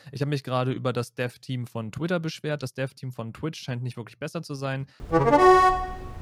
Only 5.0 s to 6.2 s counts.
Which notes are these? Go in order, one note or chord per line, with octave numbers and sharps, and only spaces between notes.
E3
C#3
A#3
D4
F#4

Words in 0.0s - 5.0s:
Ich habe mich gerade über das Dev-Team von Twitter beschwert. Das Dev-Team von Twitch scheint nicht wirklich besser zu sein.